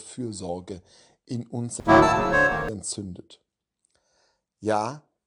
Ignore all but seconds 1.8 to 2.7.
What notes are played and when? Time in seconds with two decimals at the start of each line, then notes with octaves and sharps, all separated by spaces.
1.87 D2 A2 D#3 F#3 A#3 E4
2.02 A5 E6
2.16 C#3
2.32 D3 C5 C#5
2.49 D#3 A#3